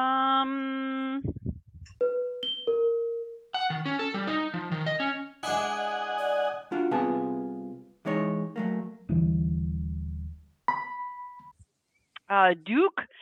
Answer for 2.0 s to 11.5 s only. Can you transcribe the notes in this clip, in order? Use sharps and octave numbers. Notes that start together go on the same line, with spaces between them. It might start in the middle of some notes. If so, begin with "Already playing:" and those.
B4
G7
A#4
F#5
D#3
C#4
A4
G3
D#4
F3
D#3
D#5
C#4
G#3 D4 E4 D#5 F#5 G#5
D5
D4 F4 F#4
C2 C3 B3 F4 G#4 A5
E3 G#3 D#4 C#5
F#3 A3 A#3
D#1 D3 E3 G3
B5